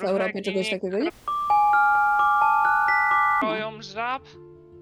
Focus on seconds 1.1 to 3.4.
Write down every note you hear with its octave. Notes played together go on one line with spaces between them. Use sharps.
D6
G#5
F6
G#5
D6
A5
F#6
B6
D6